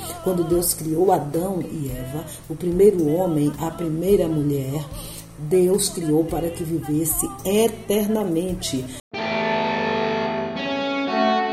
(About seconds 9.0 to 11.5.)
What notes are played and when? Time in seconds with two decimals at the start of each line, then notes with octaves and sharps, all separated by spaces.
9.14 E2 A3 G4 A4
10.57 C#4
11.08 A3 F#4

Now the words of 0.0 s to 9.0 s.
quando Deus criou Adão e Eva, o primeiro homem, a primeira mulher. Deus criou para que vivesse eternamente,